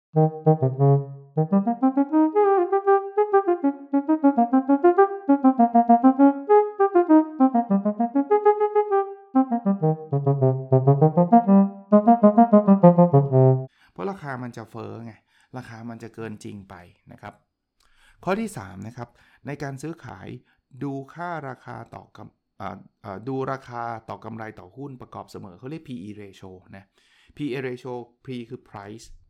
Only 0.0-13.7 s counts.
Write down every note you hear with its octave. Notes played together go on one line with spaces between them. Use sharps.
D#3
D#3
C3
C#3
D#3
G3
A#3
C4
C#4
D#4
G#4
G4
F4
G4
G4
G#4
G4
F4
C#4
C#4
D#4
C#4
A#3
C4
C#4
F4
G4
C#4
C4
A#3
A#3
A#3
C4
C#4
G#4
G4
F4
D#4
C4
A#3
G3
G#3
A#3
C#4
G#4
G#4
G#4
G#4
G4
C4
A#3
G3
D#3
C#3
C#3
C3
C3
C#3
D#3
F3
A#3
G3
G#3
A#3
G#3
A#3
G#3
G3
F3
F3
C#3
C3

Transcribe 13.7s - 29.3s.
เพราะราคามันจะเฟ้อไงราคามันจะเกินจริงไปนะครับ ข้อที่3นะครับ ในการซื้อขาย ดูค่าราคาต่อกำดูราคาต่อกำไรต่อหุ้นประกอบเสมอเขาเรียก PE ratio นะ PE ratio P คือ price